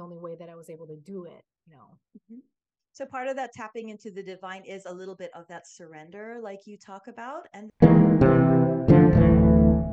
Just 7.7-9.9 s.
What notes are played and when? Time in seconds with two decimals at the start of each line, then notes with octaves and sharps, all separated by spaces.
7.82 D#3 E3 G#3 A#3
8.21 C3 E3
8.88 A1 D3 F3
9.13 D1 A2 E3